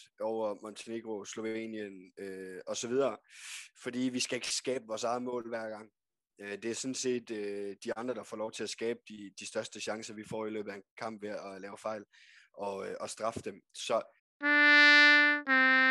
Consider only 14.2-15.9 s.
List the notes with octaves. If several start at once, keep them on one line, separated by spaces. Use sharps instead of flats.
D4
C4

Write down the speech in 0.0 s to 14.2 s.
over Montenegro, Slovenien øh, osv. Fordi vi skal ikke skabe vores eget mål hver gang. Øh, det er sådan set øh, de andre, der får lov til at skabe de, de største chancer, vi får i løbet af en kamp ved at lave fejl og, øh, og straffe dem. Så,